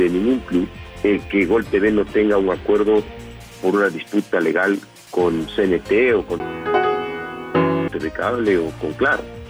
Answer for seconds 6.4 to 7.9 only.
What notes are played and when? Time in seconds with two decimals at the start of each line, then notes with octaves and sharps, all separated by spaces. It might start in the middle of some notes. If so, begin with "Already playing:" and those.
Already playing: E2 E3 F#4 G#4 B4
6.66 G#4
6.74 F#4
6.83 G#4
7.54 F#2 E3